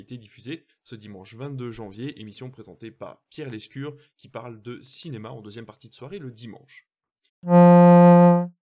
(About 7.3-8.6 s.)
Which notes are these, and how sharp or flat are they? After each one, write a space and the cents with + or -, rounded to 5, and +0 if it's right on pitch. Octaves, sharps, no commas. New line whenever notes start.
F3 +5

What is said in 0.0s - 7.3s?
été diffusée ce dimanche 22 janvier, émission présentée par Pierre Lescure qui parle de cinéma en deuxième partie de soirée le dimanche.